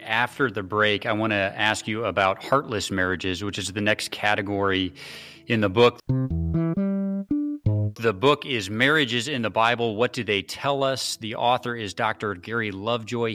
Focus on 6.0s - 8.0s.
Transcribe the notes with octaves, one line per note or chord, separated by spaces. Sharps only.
C3
E2
E3
G3
D4
G#2